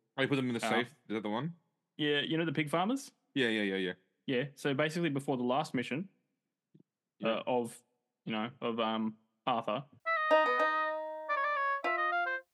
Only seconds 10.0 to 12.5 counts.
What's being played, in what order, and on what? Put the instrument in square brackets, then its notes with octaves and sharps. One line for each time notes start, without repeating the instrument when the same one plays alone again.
[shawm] E5
D#5
[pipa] D#4
B3
D#4
[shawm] D5
C#5
D5
C#5
[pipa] F4 [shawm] E5
[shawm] D#5
F5
C5